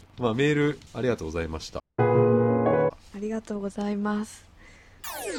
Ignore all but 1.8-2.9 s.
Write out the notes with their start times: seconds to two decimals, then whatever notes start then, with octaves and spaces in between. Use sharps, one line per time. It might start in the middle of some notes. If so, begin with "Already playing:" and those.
1.98 A#2 G#4 B4
2.15 A#2
2.32 A#3
2.49 C#4
2.66 D#3 C#5
2.73 B4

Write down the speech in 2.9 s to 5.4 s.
ありがとうございます。